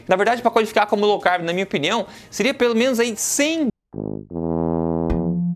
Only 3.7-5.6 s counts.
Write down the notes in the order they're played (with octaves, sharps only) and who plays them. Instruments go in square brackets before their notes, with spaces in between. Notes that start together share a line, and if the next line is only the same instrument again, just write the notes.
[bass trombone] G#1
E2
[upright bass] F3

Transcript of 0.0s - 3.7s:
Na verdade, para qualificar como low carb, na minha opinião, seria pelo menos aí 100